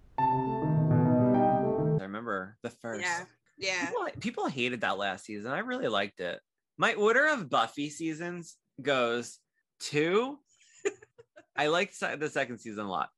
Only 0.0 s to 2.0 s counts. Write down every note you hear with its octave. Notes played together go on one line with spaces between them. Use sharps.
C3 A5
C3
A3
D#3
B2
B2
D#4
G3
D#4 G5
C3
A3
D#3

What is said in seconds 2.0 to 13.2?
I remember the first. yeah. Yeah. People, people hated that last season. I really liked it. My order of Buffy seasons goes two. I liked the second season a lot.